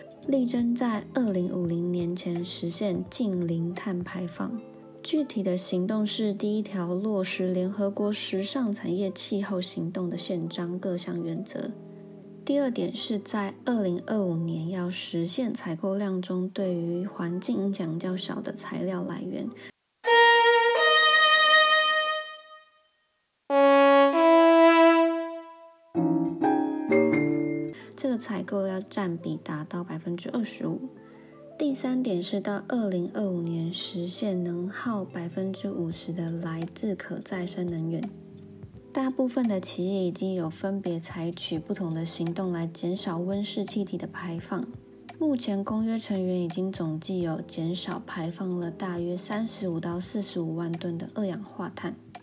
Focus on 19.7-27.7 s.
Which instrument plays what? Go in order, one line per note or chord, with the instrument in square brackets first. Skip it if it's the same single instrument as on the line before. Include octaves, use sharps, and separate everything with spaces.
[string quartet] A#4
D#5
[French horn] C#4
E4
[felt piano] E3 F3 C#4 D#4
C#4 D#4 F4 G#4 G5 G#5
A#2 D#4 G4 C#5 C7
D3 E4 C7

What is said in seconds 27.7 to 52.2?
这个采购要占比达到百分之二十五。第三点是到二零二五年实现能耗百分之五十的来自可再生能源。大部分的企业已经有分别采取不同的行动来减少温室气体的排放。目前，公约成员已经总计有减少排放了大约三十五到四十五万吨的二氧化碳，